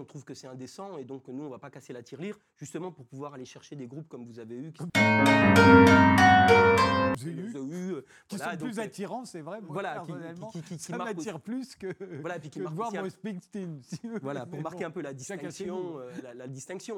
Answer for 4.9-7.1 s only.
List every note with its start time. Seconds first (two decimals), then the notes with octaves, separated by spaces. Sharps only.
4.95 A2 D#4
5.18 C#3
5.26 D#4
5.41 G2
5.56 A#4
5.64 F2
5.87 D#4
6.18 F#4
6.48 A#4
6.78 C5